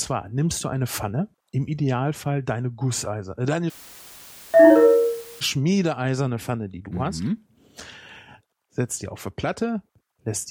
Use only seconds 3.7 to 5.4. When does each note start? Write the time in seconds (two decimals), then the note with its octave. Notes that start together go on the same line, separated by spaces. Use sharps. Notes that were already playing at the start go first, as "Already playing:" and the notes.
4.54 E5
4.59 D#4
4.65 E4
4.70 C#5
4.76 A#4